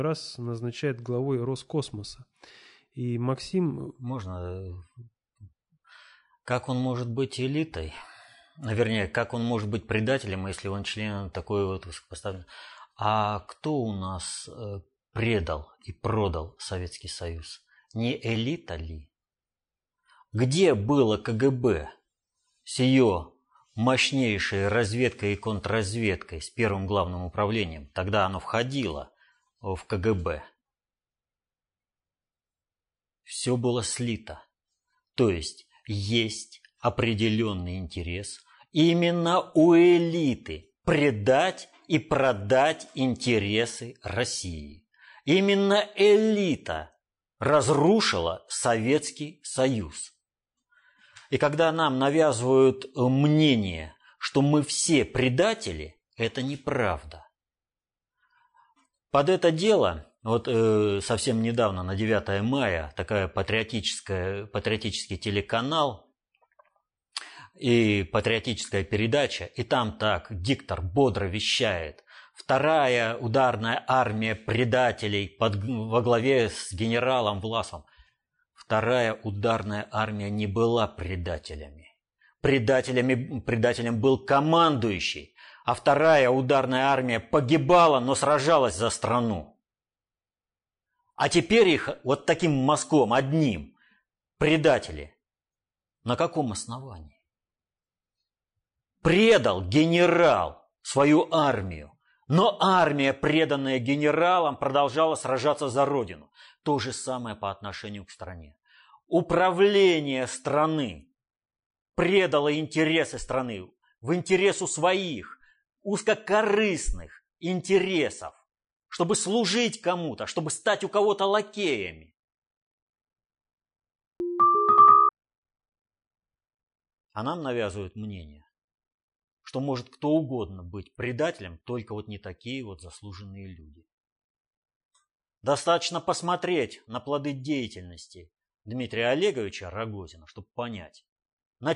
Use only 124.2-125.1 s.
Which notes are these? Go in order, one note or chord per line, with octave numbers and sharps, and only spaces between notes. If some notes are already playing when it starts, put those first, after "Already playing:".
Already playing: F4
D6
G#4
D#6
D6
D#6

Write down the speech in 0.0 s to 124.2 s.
раз назначает главой Роскосмоса. И Максим... Можно... Как он может быть элитой? Вернее, как он может быть предателем, если он член такой вот высокопоставленный? А кто у нас э, предал и продал Советский Союз? Не элита ли? Где было КГБ с ее мощнейшей разведкой и контрразведкой, с первым главным управлением? Тогда оно входило в КГБ. Все было слито. То есть есть определенный интерес именно у элиты предать и продать интересы России. Именно элита разрушила Советский Союз. И когда нам навязывают э, мнение, что мы все предатели, это неправда. Под это дело, вот э, совсем недавно, на 9 мая, такая патриотическая, патриотический телеканал и патриотическая передача, и там так диктор бодро вещает. Вторая ударная армия предателей под, во главе с генералом Власом– Вторая ударная армия не была предателями. Предателями, предателем был командующий, а вторая ударная армия погибала, но сражалась за страну. А теперь их вот таким мазком, одним, предатели. На каком основании? Предал генерал свою армию. Но армия, преданная генералам, продолжала сражаться за родину. То же самое по отношению к стране. Управление страны предало интересы страны в интересу своих узкокорыстных интересов, чтобы служить кому-то, чтобы стать у кого-то лакеями.